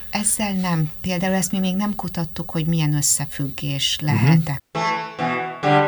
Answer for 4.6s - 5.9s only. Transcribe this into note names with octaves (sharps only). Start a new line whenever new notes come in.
E3 A3
B2 E3
D3 G3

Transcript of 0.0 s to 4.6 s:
Ezzel nem. Például ezt mi még nem kutattuk, hogy milyen összefüggés lehet uh-huh.